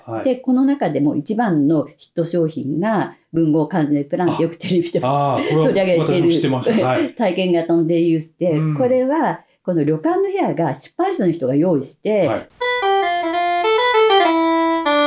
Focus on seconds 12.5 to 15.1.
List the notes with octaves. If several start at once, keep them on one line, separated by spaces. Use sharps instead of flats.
B4
G4
F4
E4
F4
A4
B4
A4
G4
F4
E4
D4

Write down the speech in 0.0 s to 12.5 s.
はい。で、この中でも一番のヒット商品が文豪関税プランってよくテレビで取り上げはている。はい。体験型のデイユースで、うん。これはこの旅館の部屋が出版社の人が用意して、はい。